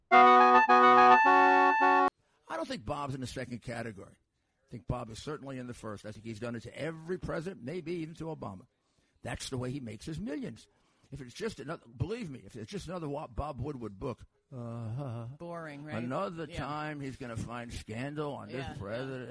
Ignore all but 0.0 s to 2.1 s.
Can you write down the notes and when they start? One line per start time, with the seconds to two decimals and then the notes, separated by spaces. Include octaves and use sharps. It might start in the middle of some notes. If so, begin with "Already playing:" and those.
0.11 B3 F#4 F5
0.26 F#5
0.40 G#5
0.54 A5
0.69 B3 F#4 G#5
0.83 F#5
0.97 G#5
1.10 A5
1.25 C#4 F#4
1.81 C#4 F#4